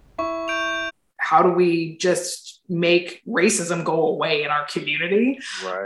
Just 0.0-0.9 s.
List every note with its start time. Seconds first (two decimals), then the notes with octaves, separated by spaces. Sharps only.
0.18 E4 C#6
0.48 G6 D7 F7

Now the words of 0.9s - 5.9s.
how do we just make racism go away in our community, right.